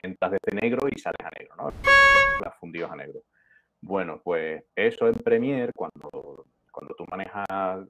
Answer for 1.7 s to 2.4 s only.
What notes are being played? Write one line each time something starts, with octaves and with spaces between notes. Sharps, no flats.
C#5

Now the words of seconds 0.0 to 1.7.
desde negro y sales a negro, ¿no?